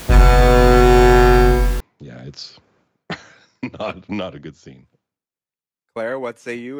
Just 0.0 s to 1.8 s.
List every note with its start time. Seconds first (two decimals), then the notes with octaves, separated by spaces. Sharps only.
0.09 F#1 B2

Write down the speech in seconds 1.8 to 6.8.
Yeah, it's not not a good scene. Claire, what say you?